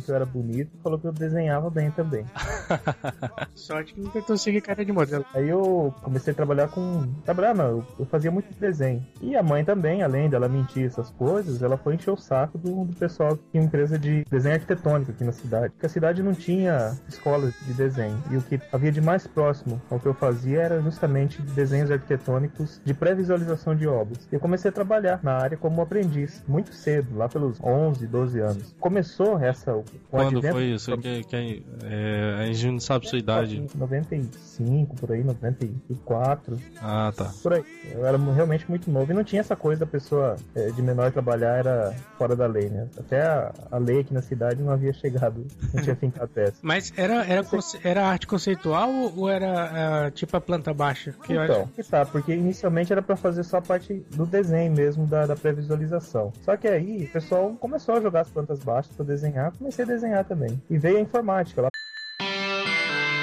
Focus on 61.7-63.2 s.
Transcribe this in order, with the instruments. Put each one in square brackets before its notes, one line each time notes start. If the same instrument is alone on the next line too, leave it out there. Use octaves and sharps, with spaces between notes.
[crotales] A6
A6
[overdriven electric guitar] G3 [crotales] G7
[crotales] E7
[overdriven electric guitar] E3 [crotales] C7
[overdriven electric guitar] D3 [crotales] G6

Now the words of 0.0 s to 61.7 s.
que eu era bonito, falou que eu desenhava bem também. Sorte que não tentou seguir cara de modelo. Aí eu comecei a trabalhar com. Trabalhar não, eu- eu fazia muito desenho. E a mãe também, além dela mentir essas coisas, ela foi encher o saco do, do pessoal que tinha uma empresa de desenho arquitetônico aqui na cidade. Porque a cidade não tinha escolas de desenho. E o que havia de mais próximo ao que eu fazia era justamente desenhos arquitetônicos de pré-visualização de obras. Eu comecei a trabalhar na área como aprendiz, muito cedo, lá pelos 11, 12 anos. Começou essa. o Quando advento- foi isso? Que, que, é, a gente não sabe sua idade. 95, por aí, 94. Ah, tá. Por aí. Eu era realmente muito novo e não tinha essa coisa da pessoa eh, de menor trabalhar era fora da lei, né? Até a, a lei aqui na cidade não havia chegado, não tinha fincado essa. Mas era, era, conce- era arte conceitual ou era ah, tipo a planta baixa? Que eu Então, acho- que tá, porque inicialmente era pra fazer só a parte do desenho mesmo, da, da pré-visualização. Só que aí o pessoal começou a jogar as plantas baixas pra desenhar, comecei a desenhar também. E veio a informática lá